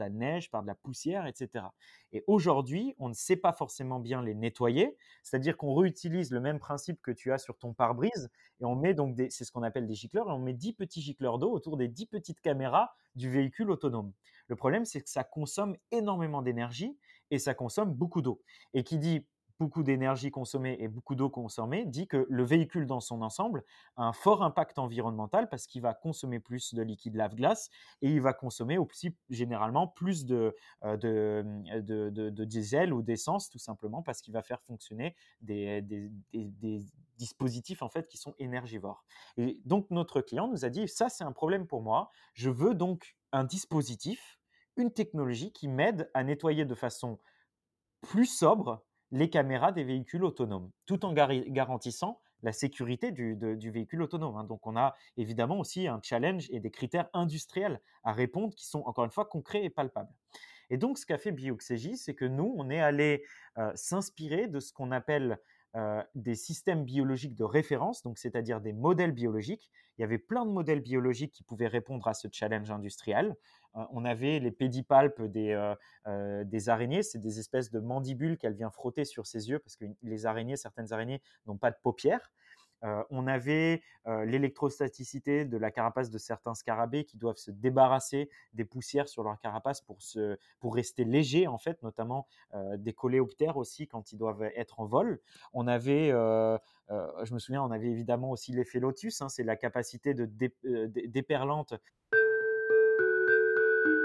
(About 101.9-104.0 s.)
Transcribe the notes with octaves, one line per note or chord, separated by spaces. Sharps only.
A4 G6
A4
A4
F#4 F#6
A4 G6
A4 F#6
D#4 F#6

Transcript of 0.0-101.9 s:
la neige, par de la poussière, etc. Et aujourd'hui, on ne sait pas forcément bien les nettoyer, c'est-à-dire qu'on réutilise le même principe que tu as sur ton pare-brise et on met donc, c'est ce qu'on appelle des gicleurs, et on met 10 petits gicleurs d'eau autour des 10 petites caméras du véhicule autonome. Le problème, c'est que ça consomme énormément d'énergie et ça consomme beaucoup d'eau. Et qui dit beaucoup d'énergie consommée et beaucoup d'eau consommée, dit que le véhicule dans son ensemble a un fort impact environnemental parce qu'il va consommer plus de liquide lave-glace et il va consommer aussi généralement plus de, euh, de, diesel ou d'essence tout simplement parce qu'il va faire fonctionner des, des, des, dispositifs en fait qui sont énergivores. Et donc notre client nous a dit ça c'est un problème pour moi, je veux donc un dispositif, une technologie qui m'aide à nettoyer de façon plus sobre les caméras des véhicules autonomes, tout en garantissant la sécurité du, véhicule autonome. Hein. Donc on a évidemment aussi un challenge et des critères industriels à répondre qui sont encore une fois concrets et palpables. Et donc ce qu'a fait Bioxégie, c'est que nous, on est allé euh, s'inspirer de ce qu'on appelle euh, des systèmes biologiques de référence, donc c'est-à-dire des modèles biologiques. Il y avait plein de modèles biologiques qui pouvaient répondre à ce challenge industriel. Euh, on avait les pédipalpes des, euh, des araignées, c'est des espèces de mandibules qu'elle vient frotter sur ses yeux parce que les araignées, certaines araignées n'ont pas de paupières. Euh, on avait euh, l'électrostaticité de la carapace de certains scarabées qui doivent se débarrasser des poussières sur leur carapace pour, se, pour rester légers, en fait, notamment euh, des coléoptères aussi quand ils doivent être en vol. On avait, je me souviens, on avait évidemment aussi l'effet lotus, hein, c'est la capacité de déperlante,